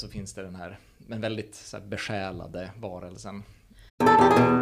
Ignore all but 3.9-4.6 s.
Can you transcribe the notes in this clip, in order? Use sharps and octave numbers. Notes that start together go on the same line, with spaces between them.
E2
A4
E2 G4
G#4
B2